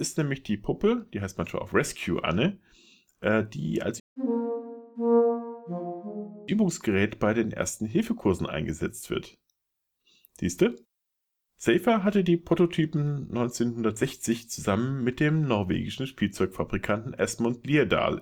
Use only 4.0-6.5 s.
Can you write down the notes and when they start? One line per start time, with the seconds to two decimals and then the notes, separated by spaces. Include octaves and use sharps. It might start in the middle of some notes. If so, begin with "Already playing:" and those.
4.17 C4
4.25 A#3
4.96 A#3
5.67 F3
6.02 G#3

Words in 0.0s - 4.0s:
ist nämlich die Puppe, die heißt manchmal auch Rescue Anne, äh, die als